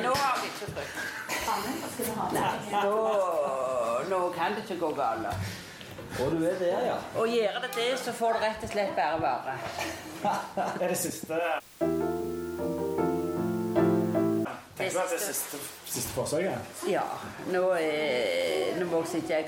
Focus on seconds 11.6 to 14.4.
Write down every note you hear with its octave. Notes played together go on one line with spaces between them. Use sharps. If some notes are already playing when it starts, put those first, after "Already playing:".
E2 E3 E4 G4
F4 A4
E2 E3
F2 E3 A#4 D5
G4 A#4
F2 E3 F4 A4
A2 F3
A2 F3 E4 G4
A2 E3 E4 G4